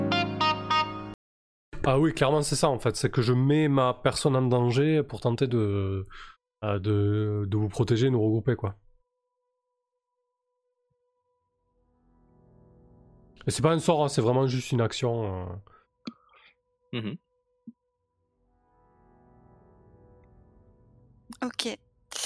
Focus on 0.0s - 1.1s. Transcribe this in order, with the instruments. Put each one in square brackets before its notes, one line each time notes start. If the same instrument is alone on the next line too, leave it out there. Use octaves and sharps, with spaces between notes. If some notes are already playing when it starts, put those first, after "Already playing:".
Already playing: [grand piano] G#2 D#3 F#3 C#4
[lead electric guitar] F4
D#4
D#4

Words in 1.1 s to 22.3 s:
Ah oui, clairement c'est ça en fait, c'est que je mets ma personne en danger pour tenter de, euh, de, de vous protéger, nous regrouper quoi. Et c'est pas un sort, hein, c'est vraiment juste une action. Euh. Mmh ok.